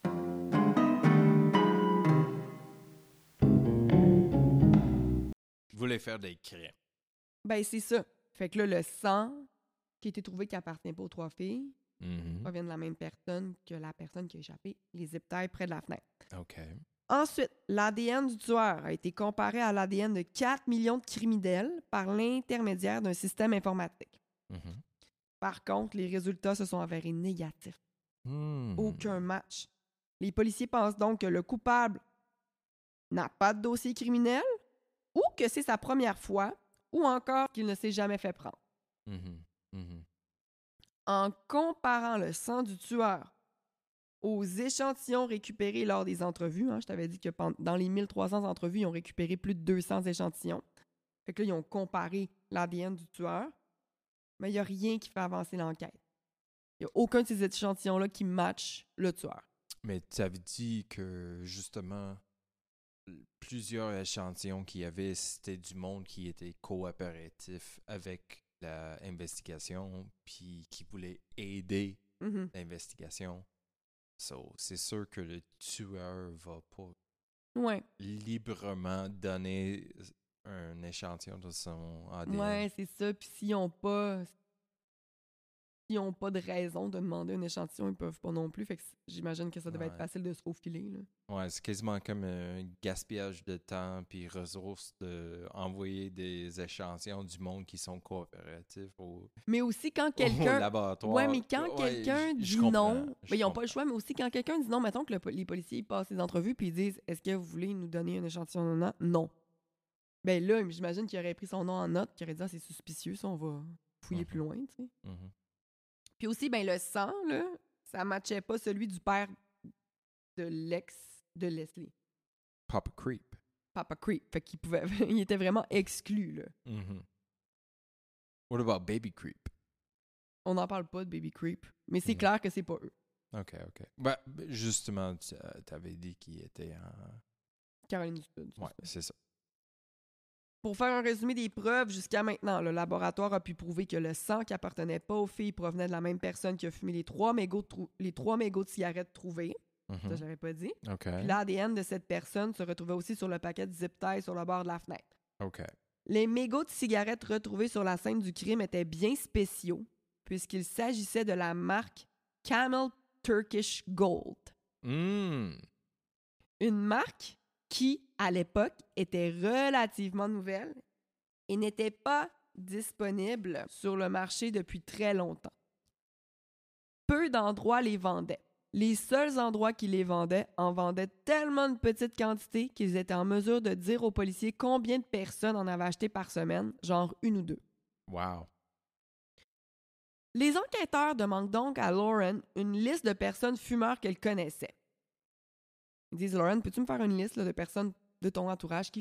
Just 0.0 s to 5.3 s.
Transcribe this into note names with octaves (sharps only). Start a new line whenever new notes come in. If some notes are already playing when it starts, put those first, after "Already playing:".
F2
D2 G2 D3 G#3
B3 D#4 D#5 E5
D3 D#3 G3 A3 A4
F#2 F3 G#3 D#4 B5
C3 D#3
G1 C#2 G#2 C3
A#2
D#1 D3 F3 F#3
C2 C#3 C#4
D#1 C#2 D#3 G#3
B1